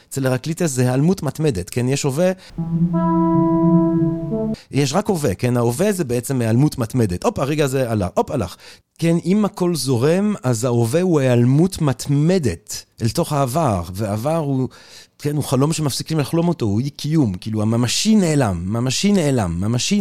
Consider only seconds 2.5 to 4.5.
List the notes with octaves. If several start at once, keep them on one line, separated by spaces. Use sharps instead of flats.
E3
F3
E4
D3
E3
F3
E3
D3
A3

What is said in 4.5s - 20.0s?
יש רק הווה, כן, ההווה זה בעצם היעלמות מתמדת. הופ, הרגע הזה עלה, הופ, הלך. כן, אם הכל זורם, אז ההווה הוא היעלמות מתמדת אל תוך העבר, והעבר הוא, כן, הוא חלום שמפסיקים לחלום אותו, הוא אי קיום, כאילו הממשי נעלם, ממשי נעלם, ממשי